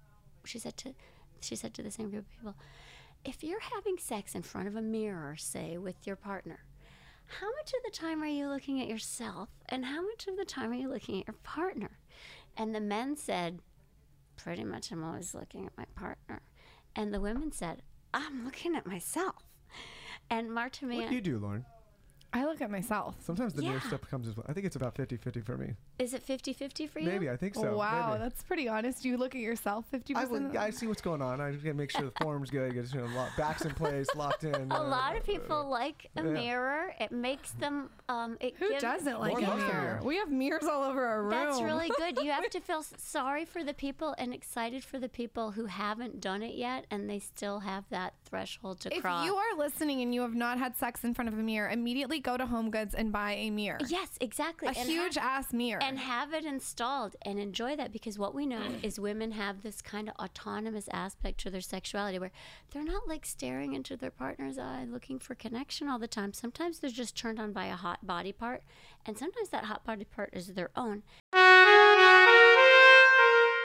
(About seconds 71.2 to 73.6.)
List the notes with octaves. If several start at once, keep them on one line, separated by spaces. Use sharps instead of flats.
F#4
G#4
F#4
A#4
C5
A#4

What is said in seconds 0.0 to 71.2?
She said to she said to the same group of people, if you're having sex in front of a mirror, say, with your partner, how much of the time are you looking at yourself and how much of the time are you looking at your partner? And the men said, pretty much I'm always looking at my partner. And the women said, I'm looking at myself. And Marta What do you do, Lauryn? I look at myself. Sometimes the mirror stuff comes as well. I think it's about 50-50 for me. is it 50 50 for you? Maybe I think so. wow, Maybe. that's pretty honest. You look at yourself 50%. I, would, I see what's going on. I just gotta make sure the form's good. Get you know, lo- backs in place, locked in. A lot of people like a yeah. mirror. It makes them. Um, it Who gives- doesn't like a mirror? mirror. We have mirrors all over our room. That's really good. You have to feel sorry for the people and excited for the people who haven't done it yet and they still have that threshold to If cross. If you are listening and you have not had sex in front of a mirror, immediately go to Home Goods and buy a mirror. yes, exactly. A And huge ass mirror. and have it installed and enjoy that because what we know is women have this kind of autonomous aspect to their sexuality where they're not like staring into their partner's eye looking for connection all the time. Sometimes they're just turned on by a hot body part, and sometimes that hot body part is their own,